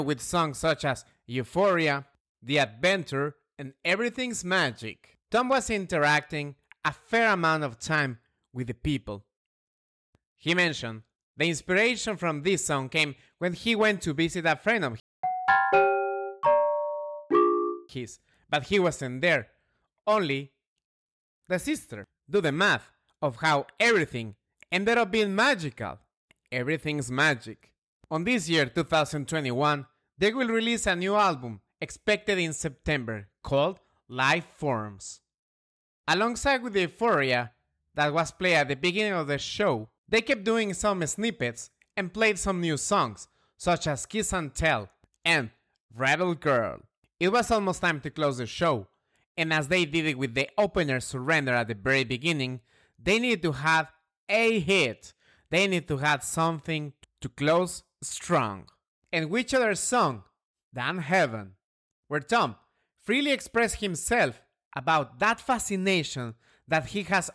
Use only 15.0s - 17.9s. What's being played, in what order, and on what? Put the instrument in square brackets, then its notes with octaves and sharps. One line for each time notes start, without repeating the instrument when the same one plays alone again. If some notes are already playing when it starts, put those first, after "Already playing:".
[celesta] F#5
G5 B5 C6 F6 G#6 A6
G4 C#5 G5 F6 D#7
D5 A#5 C#6
D4 F4 G#4 C#6 D6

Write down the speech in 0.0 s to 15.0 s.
with songs such as Euphoria, The Adventure, and Everything's Magic. Tom was interacting a fair amount of time with the people. He mentioned the inspiration from this song came when he went to visit a friend of